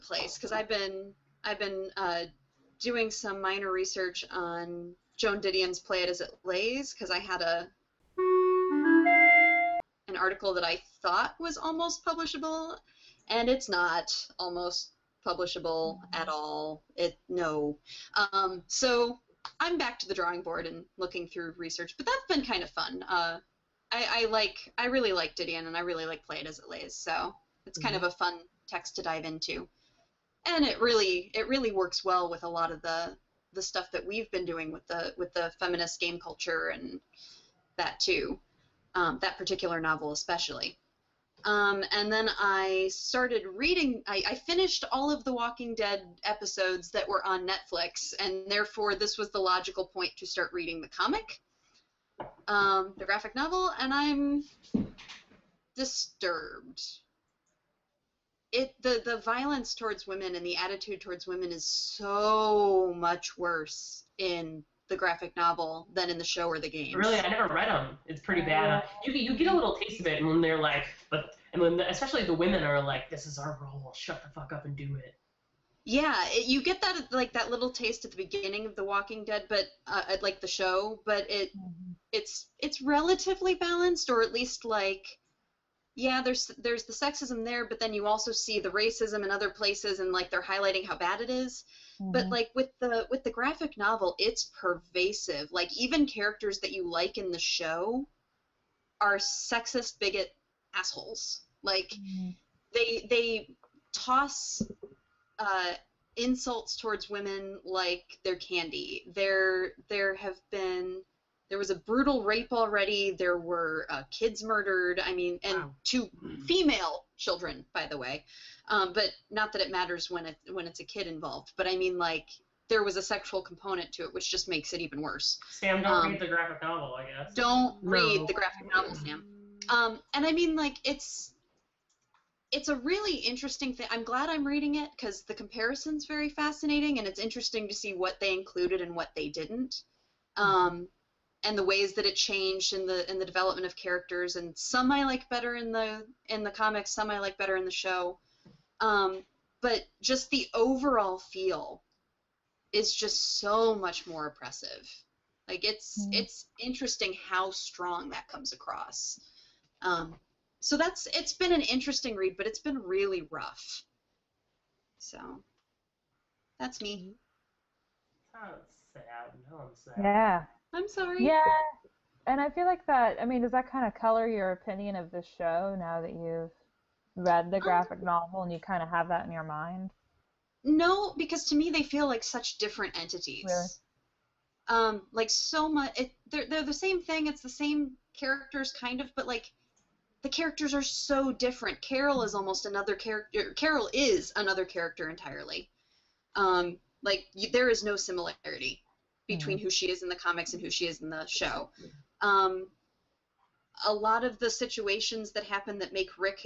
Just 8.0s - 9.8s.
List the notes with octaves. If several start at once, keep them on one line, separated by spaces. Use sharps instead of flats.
F#4
D4
E4
F5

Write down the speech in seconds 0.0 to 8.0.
place because I've been I've been uh, doing some minor research on Joan Didion's Play It As It Lays because I had a